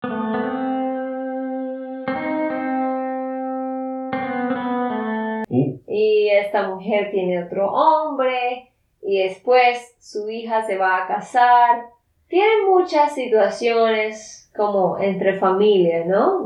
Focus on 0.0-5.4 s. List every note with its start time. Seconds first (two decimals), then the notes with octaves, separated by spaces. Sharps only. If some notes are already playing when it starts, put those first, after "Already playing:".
0.04 B3
0.10 A3
0.34 B3
0.44 C4
2.08 C4
2.16 D#4
2.50 C4
4.13 C4
4.23 B3
4.50 C4
4.56 B3
4.90 A3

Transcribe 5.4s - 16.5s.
Uh. Y esta mujer tiene otro hombre. Y después su hija se va a casar. Tienen muchas situaciones como entre familias, ¿no?